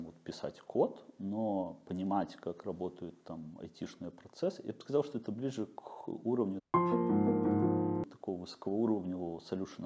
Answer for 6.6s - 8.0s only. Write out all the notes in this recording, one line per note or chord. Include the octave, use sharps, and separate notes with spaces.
F3 C6
A#3
G#2
A#3
G#2
F3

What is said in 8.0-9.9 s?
такого высокоуровневого solution